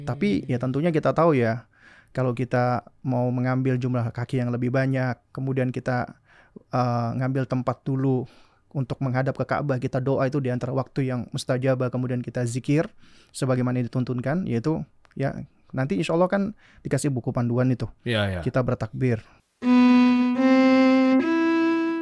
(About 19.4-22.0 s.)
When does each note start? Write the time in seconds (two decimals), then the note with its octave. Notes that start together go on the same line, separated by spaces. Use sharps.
19.64 B3
20.38 C4
21.23 E4